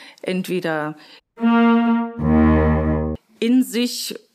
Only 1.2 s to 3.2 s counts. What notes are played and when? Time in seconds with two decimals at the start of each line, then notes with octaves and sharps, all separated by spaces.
1.43 A#3
2.20 D#2